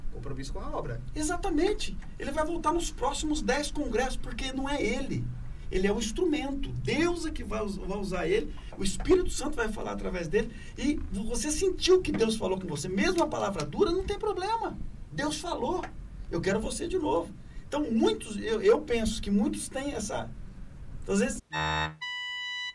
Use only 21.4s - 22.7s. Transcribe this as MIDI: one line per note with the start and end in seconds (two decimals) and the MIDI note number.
21.52 21.85 39
21.52 21.85 81
21.52 21.85 94
22.01 22.69 83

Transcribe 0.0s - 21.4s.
Compromisso com a obra. Exatamente. Ele vai voltar nos próximos dez congressos, porque não é ele. Ele é o instrumento. Deus é que vai, vai usar ele. O Espírito Santo vai falar através dele. E você sentiu que Deus falou com você. Mesmo a palavra dura, não tem problema. Deus falou. Eu quero você de novo. Então, muitos, eu, eu penso que muitos têm essa. Então, às vezes.